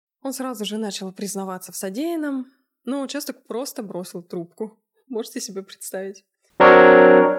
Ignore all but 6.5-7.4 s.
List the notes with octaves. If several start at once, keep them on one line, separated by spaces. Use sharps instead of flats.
F#3 C4 D4 A#4 C#5